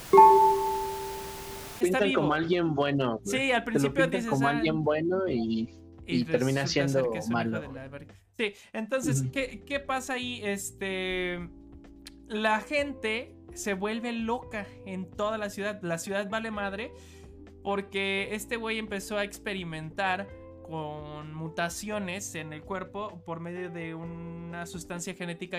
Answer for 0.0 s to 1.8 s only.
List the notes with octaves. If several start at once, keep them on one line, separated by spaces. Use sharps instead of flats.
G4 A5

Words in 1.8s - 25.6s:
está vivo. como alguien bueno. Sí, al principio dices. como ah, alguien bueno y. Y, termina siendo malo. Sí, entonces, ¿qué, ¿qué pasa ahí? Este. La gente se vuelve loca en toda la ciudad. La ciudad vale madre porque este güey empezó a experimentar con mutaciones en el cuerpo por medio de una sustancia genética